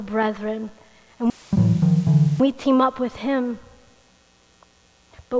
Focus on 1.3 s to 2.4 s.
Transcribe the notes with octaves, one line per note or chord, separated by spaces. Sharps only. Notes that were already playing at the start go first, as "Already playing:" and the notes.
G3
A2 E3 F#3
D#3 F3
D3 E3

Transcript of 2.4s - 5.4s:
we team up with him. But